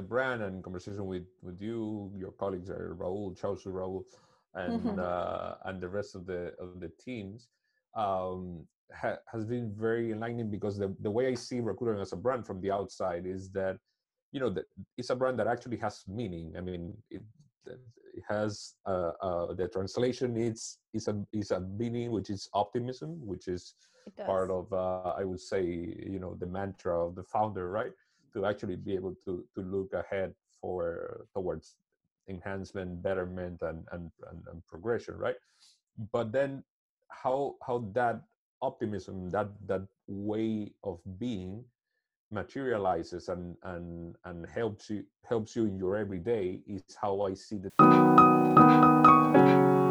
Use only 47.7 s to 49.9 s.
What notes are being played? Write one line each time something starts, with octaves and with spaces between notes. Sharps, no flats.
D#3 F#3 B3 D#6
D#6
D#3 B3 D#6
D#6
D#6
C#6
C#3 F#3 C#4